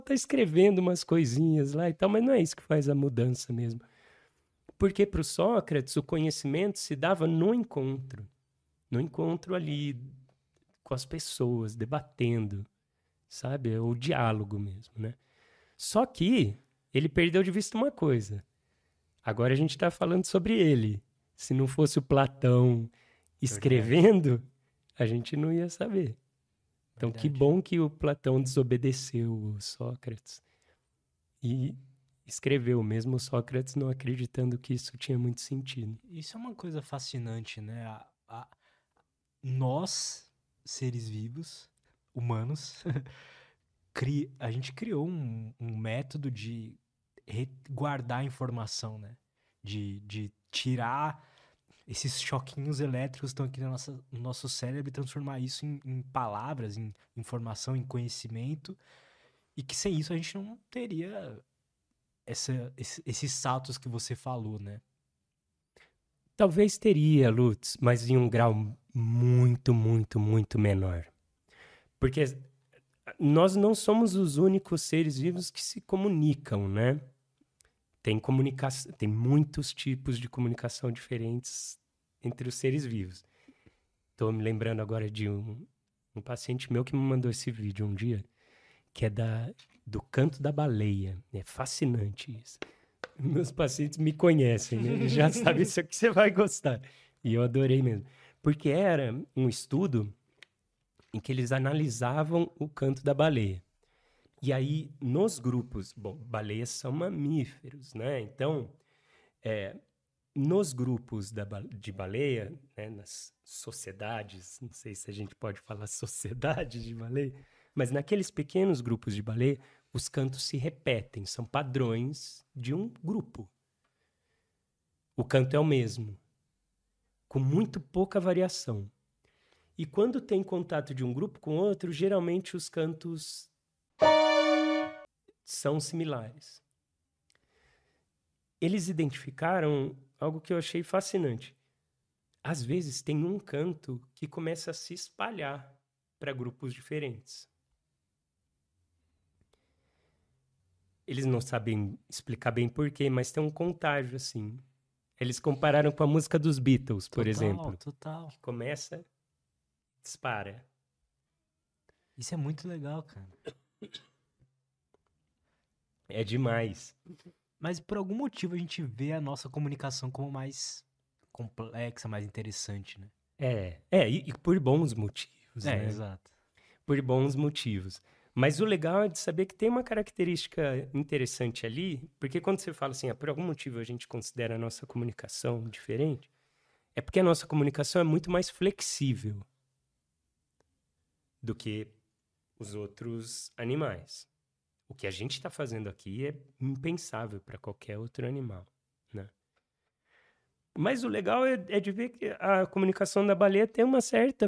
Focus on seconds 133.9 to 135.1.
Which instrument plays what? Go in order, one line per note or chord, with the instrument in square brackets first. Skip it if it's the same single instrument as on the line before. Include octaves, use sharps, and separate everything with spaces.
[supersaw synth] D#4 F#5 C#6 [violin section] D5 [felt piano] D#5 A#5